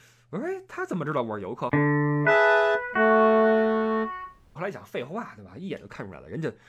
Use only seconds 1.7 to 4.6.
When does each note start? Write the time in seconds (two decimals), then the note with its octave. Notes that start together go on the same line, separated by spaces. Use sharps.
1.73 D3
2.27 G#4 B4 E5 A5
2.95 A3 F#4